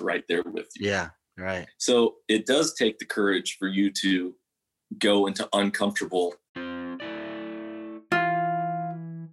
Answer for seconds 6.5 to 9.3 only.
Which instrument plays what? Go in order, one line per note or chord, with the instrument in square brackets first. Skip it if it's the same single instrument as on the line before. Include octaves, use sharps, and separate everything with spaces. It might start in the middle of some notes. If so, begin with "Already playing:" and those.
[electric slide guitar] C4 F4 C5
A3 E4 D5
[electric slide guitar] E3 E4 [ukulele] F4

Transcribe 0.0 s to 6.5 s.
right there with you. Yeah right. So it does take the courage for you to go into uncomfortable